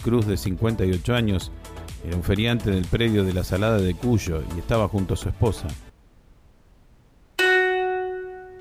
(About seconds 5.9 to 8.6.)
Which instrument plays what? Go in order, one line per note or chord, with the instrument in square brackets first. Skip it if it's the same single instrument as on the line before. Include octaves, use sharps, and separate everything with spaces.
[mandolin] F#4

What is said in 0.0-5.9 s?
Cruz, de 58 años, era un feriante del predio de la Salada de Cuyo y estaba junto a su esposa.